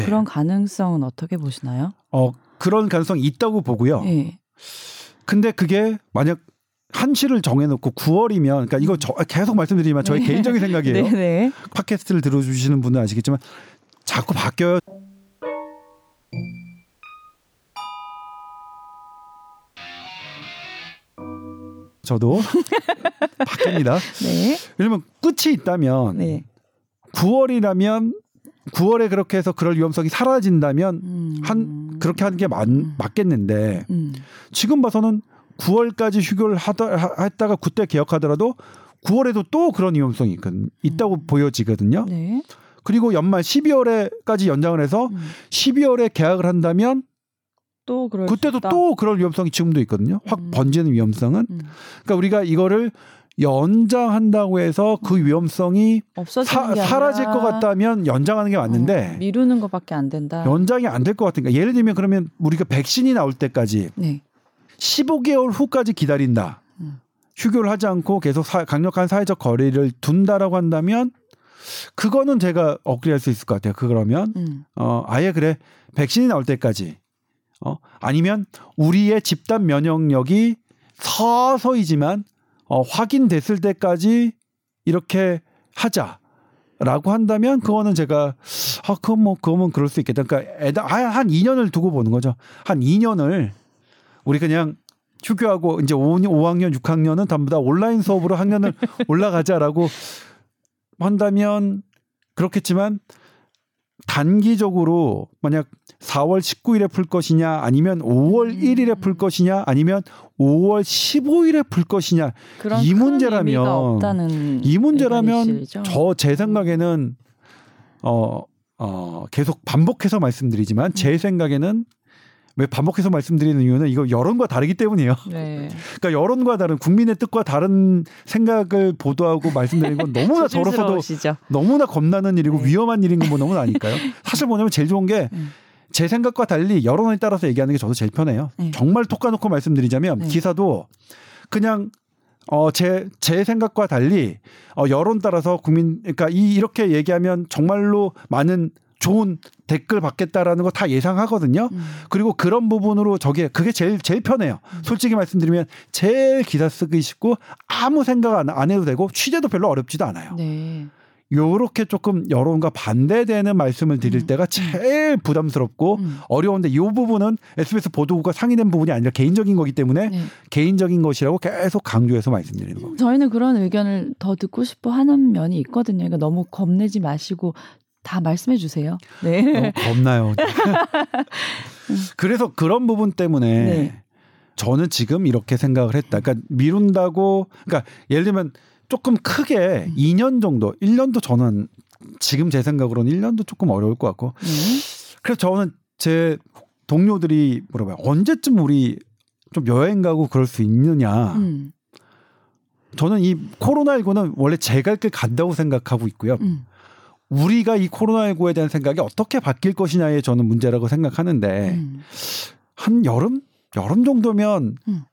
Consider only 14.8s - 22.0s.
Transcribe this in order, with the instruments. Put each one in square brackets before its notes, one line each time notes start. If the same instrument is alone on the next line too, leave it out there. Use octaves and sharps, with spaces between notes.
[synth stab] G3
D#4 B4 D5 A5 A#5 C#6
B1 A#2 F3 D7
D#6
[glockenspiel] G#5 B5 D#6
[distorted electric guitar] F2
F#5 A#5
G#2 D3
G#3 F4
E4 F#4
B3 G#4
[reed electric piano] F#2 B3 D#4 B4 D6